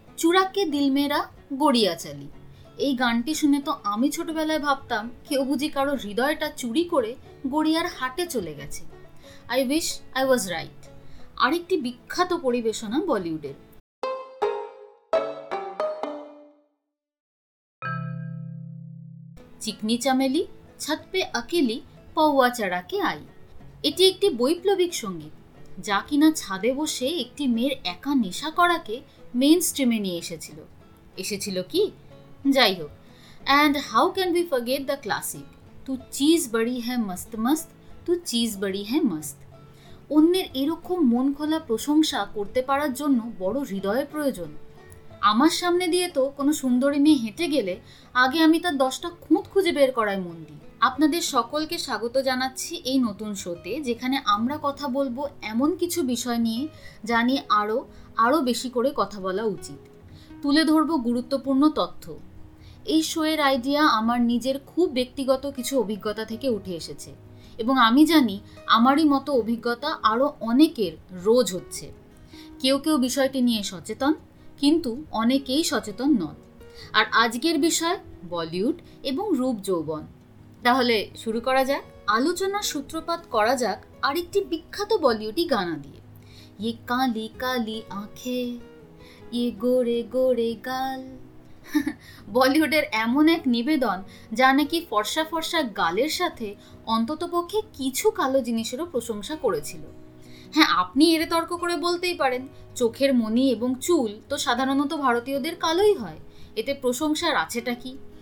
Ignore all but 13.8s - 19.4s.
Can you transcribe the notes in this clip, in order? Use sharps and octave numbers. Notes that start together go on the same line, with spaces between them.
C5
G#4 A#4 C5
D3 C#5 E5
F#3 G4
D#5
D4
C3 E3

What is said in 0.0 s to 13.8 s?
চূড়াকে দিল মেরা গড়িয়া চালি। এই গানটি শুনে তো আমি ছোটবেলায় ভাবতাম, কেউ বুঝি কারও হৃদয়টা চুরি করে গড়িয়ার হাটে চলে গেছে। I wish I was right আরেকটি বিখ্যাত পরিবেশনা বলিউডের।